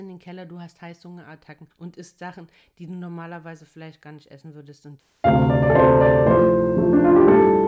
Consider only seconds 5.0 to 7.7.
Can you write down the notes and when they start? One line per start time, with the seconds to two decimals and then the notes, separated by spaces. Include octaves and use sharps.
5.24 D2 C3 A3 F5
5.50 D5
5.63 D5
5.70 A4
5.75 D2 C3 A3 C5
6.01 D5
6.26 A2 F3 A3 C5
6.77 A2 F3 A3
6.93 D4
7.04 F4
7.16 G4
7.28 A2 G3 A4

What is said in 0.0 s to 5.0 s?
in den Keller, du hast Heißhungerattacken und isst Sachen, die du normalerweise vielleicht gar nicht essen würdest und